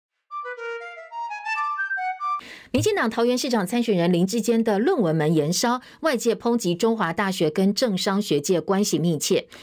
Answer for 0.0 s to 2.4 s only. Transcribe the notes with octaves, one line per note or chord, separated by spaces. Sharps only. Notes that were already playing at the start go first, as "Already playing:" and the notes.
D6
B4
A#4
F5
E5
A#5
G#5
A5
D6
G6
F#5
D6